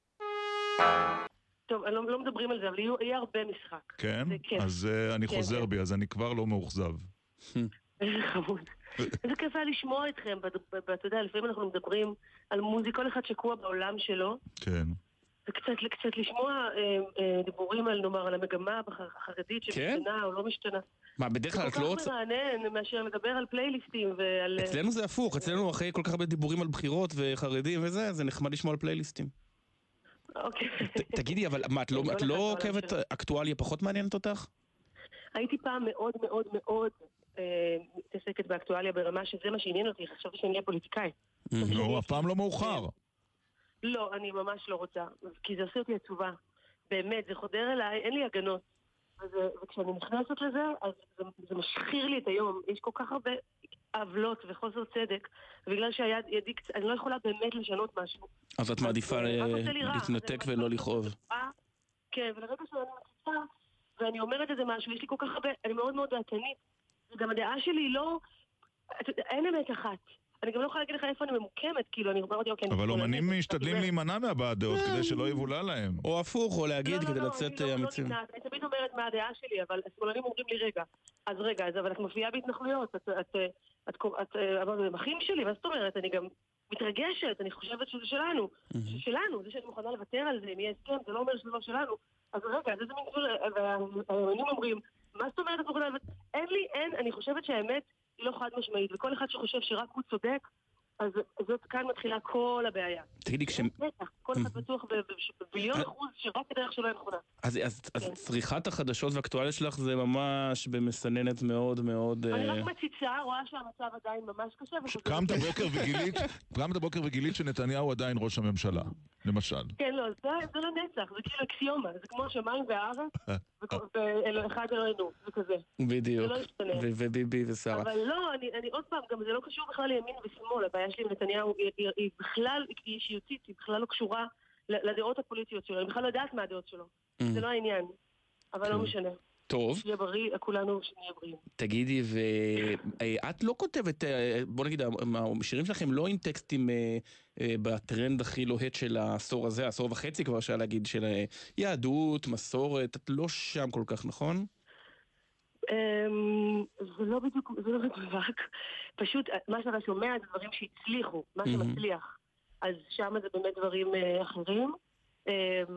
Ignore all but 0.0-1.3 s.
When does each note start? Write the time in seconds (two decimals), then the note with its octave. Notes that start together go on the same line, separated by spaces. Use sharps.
0.21 G#4
0.79 F2 E3 A3